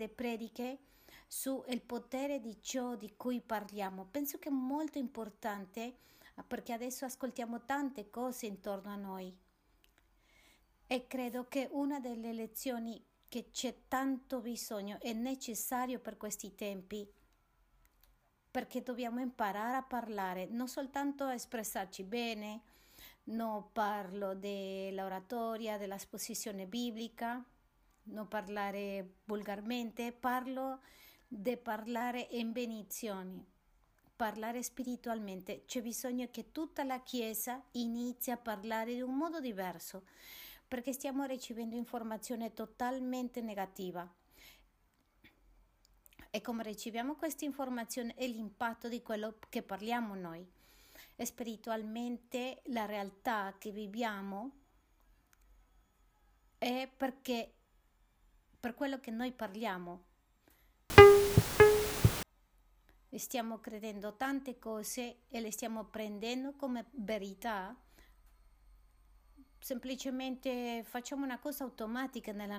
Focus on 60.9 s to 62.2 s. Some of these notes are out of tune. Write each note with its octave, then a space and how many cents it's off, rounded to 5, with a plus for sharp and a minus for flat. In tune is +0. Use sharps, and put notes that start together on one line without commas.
G#4 -45
G#4 +30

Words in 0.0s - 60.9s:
di prediche sul potere di ciò di cui parliamo. Penso che è molto importante perché adesso ascoltiamo tante cose intorno a noi e credo che una delle lezioni che c'è tanto bisogno è necessario per questi tempi perché dobbiamo imparare a parlare, non soltanto a espressarci bene, non parlo dell'oratoria, dell'esposizione biblica, non parlare vulgarmente, parlo di parlare in benedizioni, parlare spiritualmente. C'è bisogno che tutta la Chiesa inizi a parlare in un modo diverso, perché stiamo ricevendo informazione totalmente negativa e come riceviamo questa informazione e l'impatto di quello che parliamo noi. E spiritualmente la realtà che viviamo è perché per quello che noi parliamo.